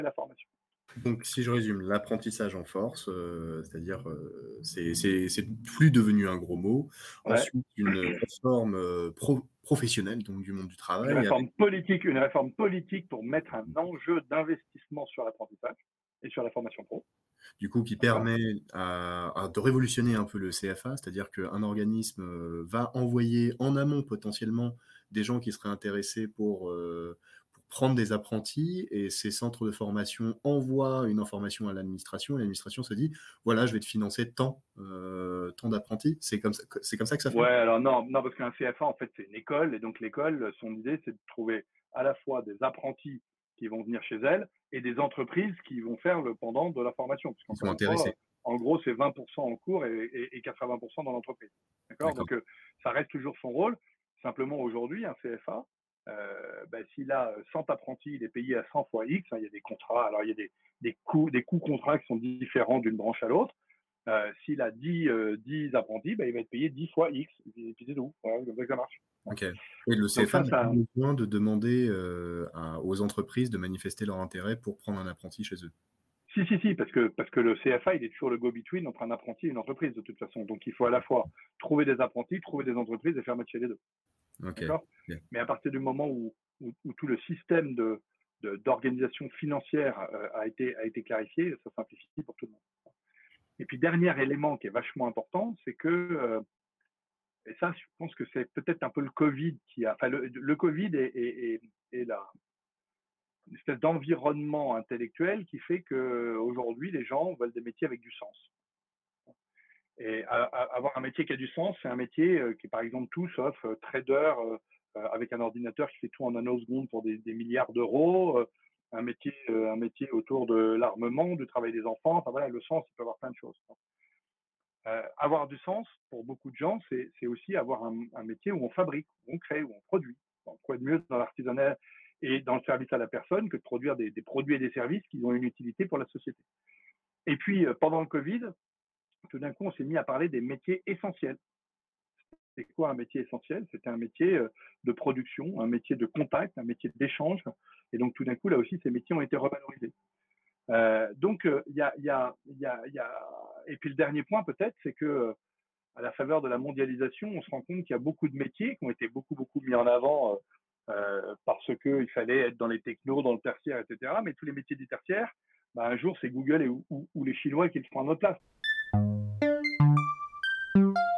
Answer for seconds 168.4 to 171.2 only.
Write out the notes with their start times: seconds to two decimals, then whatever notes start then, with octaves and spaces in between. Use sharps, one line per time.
168.64 A6
168.93 G#2
169.42 D4
169.64 C7
169.80 D3
169.97 D6
170.43 G6
170.75 G3
170.96 F5